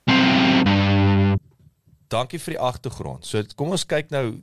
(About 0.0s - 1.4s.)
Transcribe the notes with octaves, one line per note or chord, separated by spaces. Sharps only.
B1 C4
G2